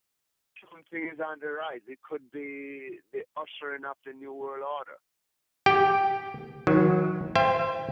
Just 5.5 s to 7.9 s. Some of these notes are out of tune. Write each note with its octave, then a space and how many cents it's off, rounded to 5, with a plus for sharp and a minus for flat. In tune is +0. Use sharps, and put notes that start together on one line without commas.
G4 +0 G5 +0
D#3 +30 F#3 -15
C5 +0 E5 +35 G5 +30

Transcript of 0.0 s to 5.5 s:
Something is on the rise. It could be the ushering of the New World Order.